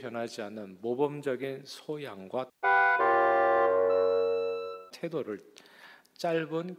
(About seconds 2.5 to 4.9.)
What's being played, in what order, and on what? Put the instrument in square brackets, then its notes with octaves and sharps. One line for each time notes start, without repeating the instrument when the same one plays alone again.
[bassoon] G4 [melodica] B4 F5 F#5
[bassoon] F#2 [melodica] F4 G4
[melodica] E6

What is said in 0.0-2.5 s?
변하지 않는 모범적인 소양과